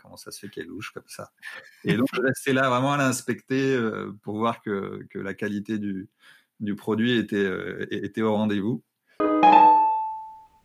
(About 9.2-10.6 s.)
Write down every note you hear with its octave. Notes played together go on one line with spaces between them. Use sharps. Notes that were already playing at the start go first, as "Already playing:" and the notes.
Already playing: D#4 G#4 B4
G#5
A5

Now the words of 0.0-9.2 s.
Comment ça se fait qu'elle louche comme ça? Et donc je restais là vraiment à l'inspecter euh, pour voir que, que la qualité du, du produit était, euh, était au rendez-vous.